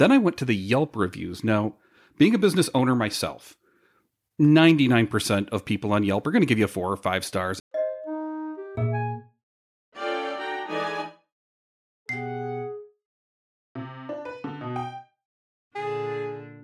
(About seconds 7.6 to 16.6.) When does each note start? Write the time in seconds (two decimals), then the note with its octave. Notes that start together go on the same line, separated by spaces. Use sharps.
7.74 C5 D#5
8.06 D#4
8.58 G4
8.77 A#2 G#4 E5
8.93 G#5
9.96 C#4 F4 A4 D5 F5 G5
10.36 D4 F#4 G5 A#5
10.67 E3 G#3 D#4 A4 D5 G#5
12.09 B2 G4 G#4 F#5 C7
13.75 C3
14.09 D4
14.25 B4
14.44 D3
14.61 B2
14.76 G5
15.75 A#2 D3 D4 G#4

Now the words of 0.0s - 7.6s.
then I went to the Yelp reviews. Now, being a business owner myself, 99% of people on Yelp are going to give you four or five stars.